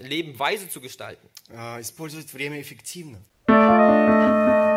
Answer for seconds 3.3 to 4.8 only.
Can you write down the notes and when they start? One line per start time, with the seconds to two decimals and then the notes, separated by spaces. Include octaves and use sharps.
3.48 A3 D5
3.68 F4
3.78 D#5
3.88 D4
4.08 A3
4.27 A3
4.47 A3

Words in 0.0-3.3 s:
Leben weise zu gestalten, э, использовать время эффективно.